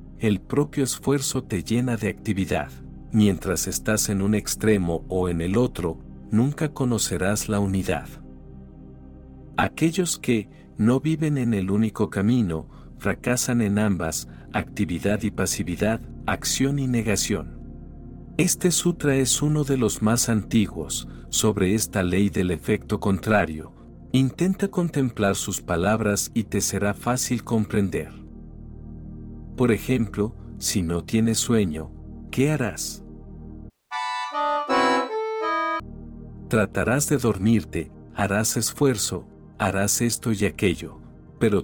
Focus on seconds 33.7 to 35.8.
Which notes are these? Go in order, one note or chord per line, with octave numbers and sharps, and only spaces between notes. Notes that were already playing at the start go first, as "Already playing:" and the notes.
F#5 A5 B5 D6
D4 D5 D#5
C4 C#4 E4 F#4 B4 E6
A4
E4 D#5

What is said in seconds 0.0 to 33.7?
el propio esfuerzo te llena de actividad. Mientras estás en un extremo o en el otro, nunca conocerás la unidad. Aquellos que no viven en el único camino, fracasan en ambas, actividad y pasividad, acción y negación. Este sutra es uno de los más antiguos, sobre esta ley del efecto contrario. Intenta contemplar sus palabras y te será fácil comprender. Por ejemplo, si no tienes sueño, ¿qué harás?